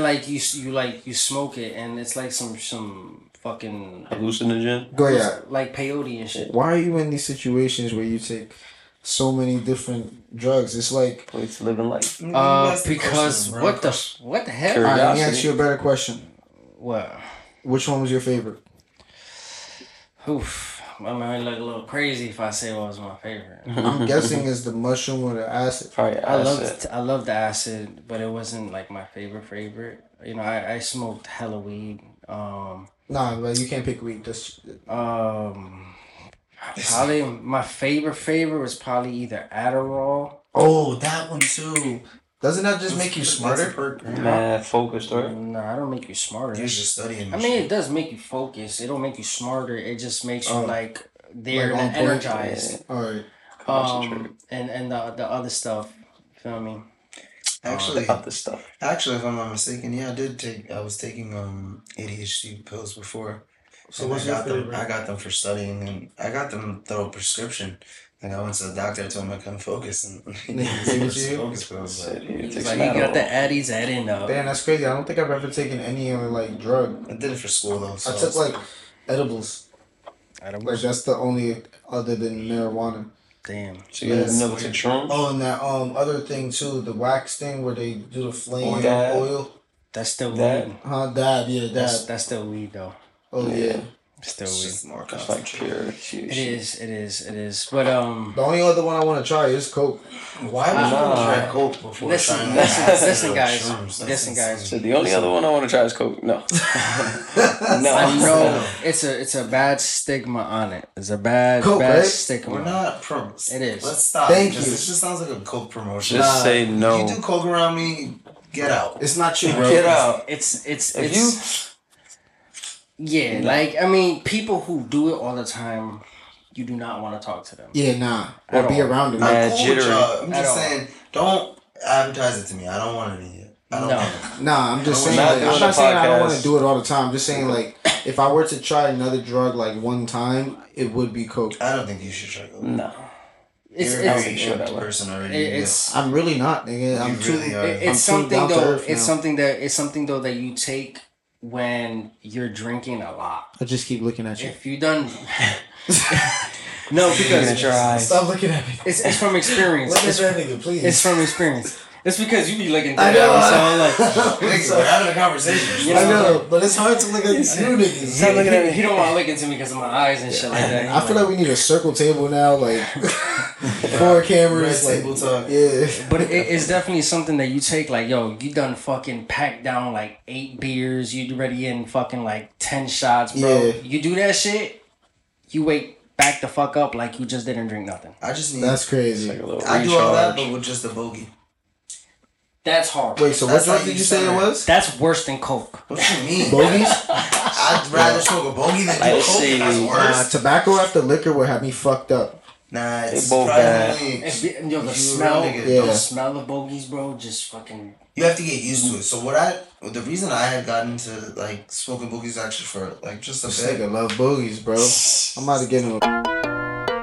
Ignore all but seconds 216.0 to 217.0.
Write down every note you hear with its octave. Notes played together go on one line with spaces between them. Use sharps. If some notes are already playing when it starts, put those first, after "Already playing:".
A#3 F4 G#5 B5
E4 B4 B5
B2 D4 F4
A#3 B4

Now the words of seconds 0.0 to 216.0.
like you you like you smoke it and it's like some some fucking Hallucinogen. Go yeah. like peyote and shit. Why are you in these situations where you take so many different drugs? It's like, Place living life. Uh, because what the what the hell? Curious. all right, let me ask you a better question. What? Which one was your favorite? Oof. I might look a little crazy if I say what was my favorite. I'm guessing is the mushroom or the acid. Probably I acid. loved I loved the acid, but it wasn't like my favorite favorite. You know, I, I smoked hella weed. Um, Nah, but you can't pick weed. Just um, probably my favorite favorite was probably either Adderall. Oh, that one too. Doesn't that just make you smarter? perk, right? Mad focused, right? No, I don't make you smarter. You're just studying. I mean, it does make you focus. It don't make you smarter. It just makes you Oh. like there Like on and point. energized. All right. Um, and and the the other stuff. Feel me? actually, the other stuff. actually, if I'm not mistaken, yeah, I did take. I was taking um ADHD pills before. So what's I your got them. favorite? I got them for studying, and I got them through a prescription. Like I went to the doctor, I told him I couldn't focus, and he Nigga, gave see me what you focus pills. Said But He's like, he got the Addies. I didn't know. Damn, that's crazy. I don't think I've ever taken any other like drug. I did it for school though. So I took like edibles. I don't Like that's the only other than marijuana. Damn. So you Yes. never took shrooms? Oh, and that um other thing too, the wax thing where they do the flame Oh, oil. That's still Dab. weed. Huh, dab, yeah, dab. that's still weed though. Oh yeah. Still it's weed. just more It's like concentrated. pure. It is. It is. It is. But um. The only other one I want to try is coke. Why would you Nah. try coke before Listen, trying listen, acid listen, guys. shrooms? Listen, guys. So the only other one I want to try is coke. No. no. I know it's a it's a bad stigma on it. It's a bad Coke, bad right? stigma. We're not pro. It is. Let's stop. Thank Just- you. This just sounds like a coke promotion. Just Nah, say no. If You do coke around me, get out. It's not you, bro. Get out. It's it's If it's yeah. Like I mean, people who do it all the time, you do not want to talk to them. Yeah, nah. At Or be all. around them. Mad I'm cool jittery. I'm At just all. saying, don't advertise it to me. I don't want it yet. I No. Nah, I'm just saying. Like, I'm not saying I don't want to do it all the time. I'm just saying like if I were to try another drug like one time, it would be coke. I don't think you should try coke. No. It's You're it's a very sure that empty way. person already. it- it's I'm really not, nigga. I'm You too. are. it's I'm too something down to though. earth It's now. something that it's something though that you take when you're drinking a lot. I just keep looking at you. If you done no, because your eyes. Stop looking at me. it's it's from experience. Look at It's, that nigga, please. it's from experience. It's because you be looking. I at know. me, so I'm like. Nigga, we're having a conversation. You I know, but it's hard to look at you niggas. Stop looking at me. He don't want to look into me because of my eyes and shit like that. I feel like we need a circle table now, like four cameras, Red like table talk. yeah. But it, it's definitely something that you take like, yo, you done fucking packed down like eight beers, you ready in fucking like ten shots, bro. Yeah. You do that shit, you wake back the fuck up like you just didn't drink nothing. I just need. That's crazy. Like a little I do all that, but with just a bogey. That's hard. Wait, so what That's drug how did you you say it was? That's worse than coke. What you mean? Bogies? I'd rather smoke a bogey than do I coke. see. That's Uh, worse. tobacco after liquor would have me fucked up. Nah, it's They both bad. surprisingly. Yo, the smell, really get- the smell of bogeys, bro, just fucking. You have to get used to it. So what I, the reason I had gotten into like smoking bogies actually for like just a This bit. nigga love bogies, bro. I'm about to get him